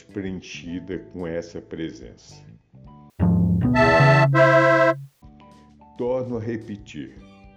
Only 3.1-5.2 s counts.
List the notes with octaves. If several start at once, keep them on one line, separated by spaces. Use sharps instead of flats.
E2 G#2 F3
D1 B1 B3
E2 E5 A5
C#3
E4 C5 E5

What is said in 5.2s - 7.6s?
Torno a repetir